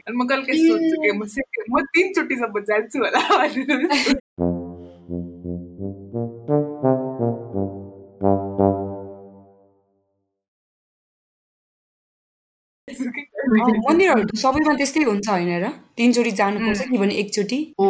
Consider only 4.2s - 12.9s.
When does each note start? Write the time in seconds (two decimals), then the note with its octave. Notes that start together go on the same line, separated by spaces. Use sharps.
4.39 F2
5.09 F2
5.44 F2
5.78 G2
6.13 A#2
6.48 D3
6.83 C3
7.19 A#2
7.53 G2
8.22 G2
8.58 G2